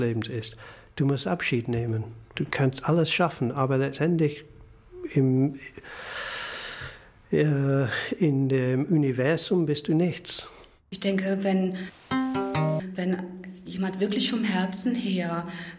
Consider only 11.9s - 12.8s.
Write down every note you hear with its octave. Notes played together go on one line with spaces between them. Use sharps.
C4
G3
D#3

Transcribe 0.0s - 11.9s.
Lebens ist, Du musst Abschied nehmen. Du kannst alles schaffen, aber letztendlich im, äh, in dem Universum bist du nichts. Ich denke, wenn,